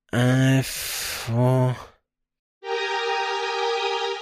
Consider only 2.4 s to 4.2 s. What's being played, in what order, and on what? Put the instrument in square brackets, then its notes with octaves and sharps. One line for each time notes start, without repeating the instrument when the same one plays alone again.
[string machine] G4 A#4 G5 G#5 A#5 D#6